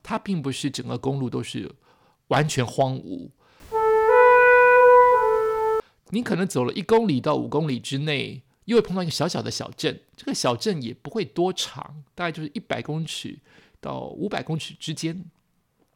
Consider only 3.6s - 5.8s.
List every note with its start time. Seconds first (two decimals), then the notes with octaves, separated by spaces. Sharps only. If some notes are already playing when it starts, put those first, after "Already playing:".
3.74 A4
4.09 B4
4.79 B4
5.14 A4